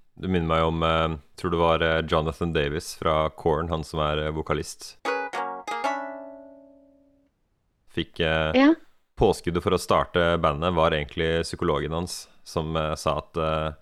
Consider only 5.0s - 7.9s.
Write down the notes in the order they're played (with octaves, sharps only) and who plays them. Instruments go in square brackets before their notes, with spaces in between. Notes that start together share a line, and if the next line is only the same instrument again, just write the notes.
[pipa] C#4 G#4 A#4 B4
F#3 A#3 B3 C#4
A#3 G#4
C#4 D4 E5 B5